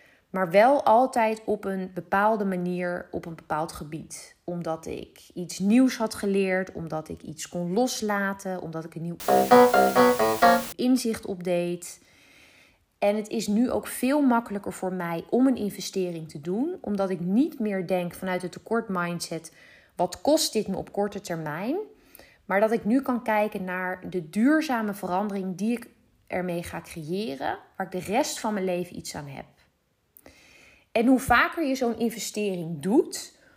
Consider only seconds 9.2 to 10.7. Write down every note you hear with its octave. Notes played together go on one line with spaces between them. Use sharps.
C2
B2 F#3 B3
C2 F5
B2 F#3 B3
A2
F3 A#3 C#4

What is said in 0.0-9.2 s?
maar wel altijd op een bepaalde manier op een bepaald gebied. Omdat ik iets nieuws had geleerd, omdat ik iets kon loslaten, omdat ik een nieuw